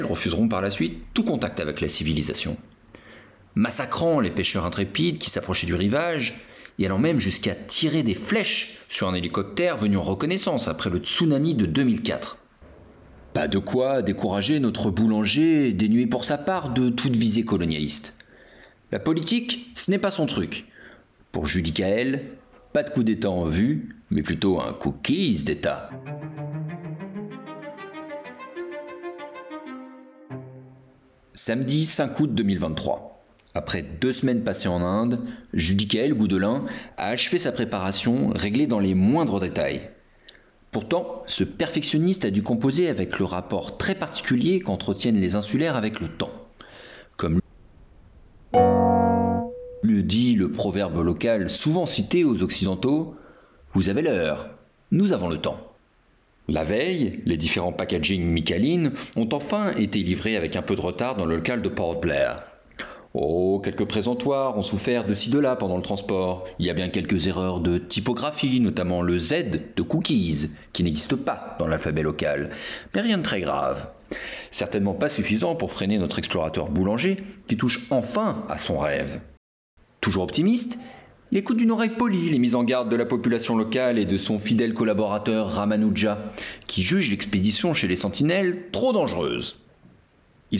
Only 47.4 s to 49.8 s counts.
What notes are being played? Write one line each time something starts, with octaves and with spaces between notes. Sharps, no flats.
F#2 A#3 B4 F#5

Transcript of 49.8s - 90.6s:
le dit le proverbe local souvent cité aux Occidentaux, Vous avez l'heure, nous avons le temps. La veille, les différents packaging Micaline ont enfin été livrés avec un peu de retard dans le local de Port Blair. Oh, quelques présentoirs ont souffert de ci de là pendant le transport. Il y a bien quelques erreurs de typographie, notamment le Z de cookies, qui n'existe pas dans l'alphabet local. Mais rien de très grave. Certainement pas suffisant pour freiner notre explorateur boulanger, qui touche enfin à son rêve. Toujours optimiste, il écoute d'une oreille polie les mises en garde de la population locale et de son fidèle collaborateur Ramanuja, qui juge l'expédition chez les sentinelles trop dangereuse. Il